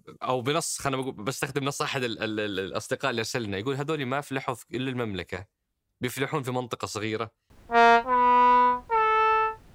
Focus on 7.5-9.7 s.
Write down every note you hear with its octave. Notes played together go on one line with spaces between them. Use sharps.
A#3
B3
A4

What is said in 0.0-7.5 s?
أو بنص خلينا بستخدم نص أحد ال- ال- ال- الأصدقاء اللي أرسلنا يقول هذول ما فلحوا في إلا المملكة بيفلحون في منطقة صغيرة.